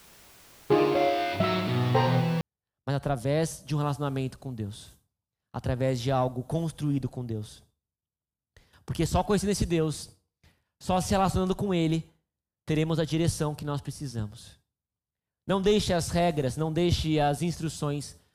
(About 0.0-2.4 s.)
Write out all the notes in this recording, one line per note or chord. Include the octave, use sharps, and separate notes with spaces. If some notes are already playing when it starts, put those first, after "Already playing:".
D3 D4 D#4 F4 G#4
F#2 C#5 F5
G#2 F#3 E5 E6
B2
D2 A4 C5 G5 A#5
E3